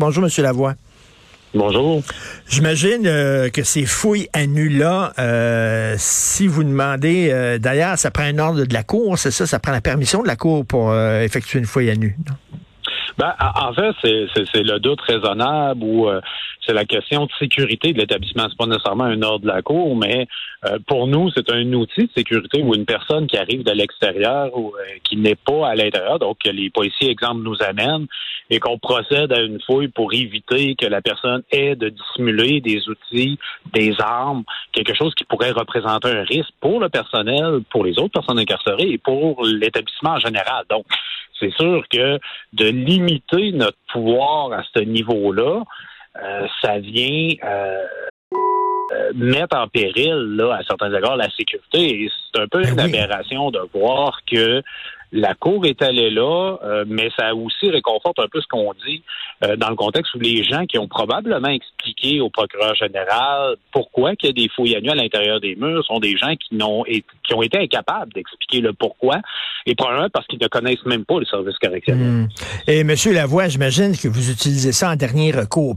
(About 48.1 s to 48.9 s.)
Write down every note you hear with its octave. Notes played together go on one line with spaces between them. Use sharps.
F#4 G#4 B5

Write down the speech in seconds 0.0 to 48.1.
Bonjour, M. Lavoie. Bonjour. J'imagine euh, que ces fouilles à nu-là, euh, si vous demandez, euh, d'ailleurs, ça prend un ordre de la Cour, c'est ça, ça prend la permission de la Cour pour effectuer une fouille à nu. non? Ben, en fait, c'est- le doute raisonnable ou euh, c'est la question de sécurité de l'établissement. C'est pas nécessairement un ordre de la cour, mais euh, pour nous, c'est un outil de sécurité où une personne qui arrive de l'extérieur ou euh, qui n'est pas à l'intérieur, donc que les policiers, exemple, nous amènent et qu'on procède à une fouille pour éviter que la personne ait de dissimuler des outils, des armes, quelque chose qui pourrait représenter un risque pour le personnel, pour les autres personnes incarcérées et pour l'établissement en général. Donc, c'est sûr que de limiter notre pouvoir à ce niveau-là, euh, ça vient euh,